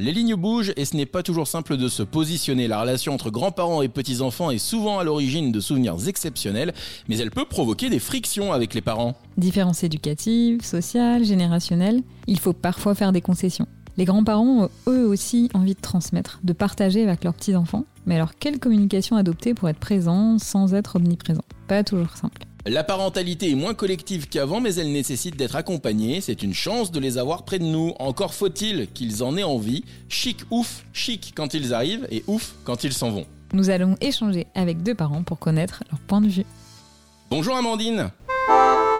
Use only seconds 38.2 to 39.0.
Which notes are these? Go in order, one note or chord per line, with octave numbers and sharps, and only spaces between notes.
C5
C4 E4 G4 A4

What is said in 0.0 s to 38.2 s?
Les lignes bougent et ce n'est pas toujours simple de se positionner. La relation entre grands-parents et petits-enfants est souvent à l'origine de souvenirs exceptionnels, mais elle peut provoquer des frictions avec les parents. Différences éducatives, sociales, générationnelles, il faut parfois faire des concessions. Les grands-parents ont eux aussi envie de transmettre, de partager avec leurs petits-enfants. Mais alors, quelle communication adopter pour être présent sans être omniprésent Pas toujours simple. La parentalité est moins collective qu'avant, mais elle nécessite d'être accompagnée. C'est une chance de les avoir près de nous. Encore faut-il qu'ils en aient envie. Chic ouf, chic quand ils arrivent et ouf quand ils s'en vont. Nous allons échanger avec deux parents pour connaître leur point de vue. Bonjour Amandine.